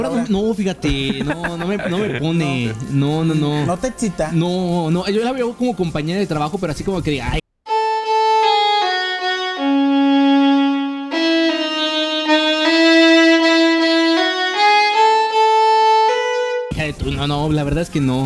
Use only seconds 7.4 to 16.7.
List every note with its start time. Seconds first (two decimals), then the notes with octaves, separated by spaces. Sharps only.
7.67 A4
8.05 A4
8.43 G#4
8.82 F#4
9.20 F#4
9.59 C#4
11.12 E4
11.49 D#4
12.26 D#4
12.65 E4
13.41 E4
13.79 E4
14.17 F#4
14.55 G#4
14.94 A4
15.32 A4
16.08 B4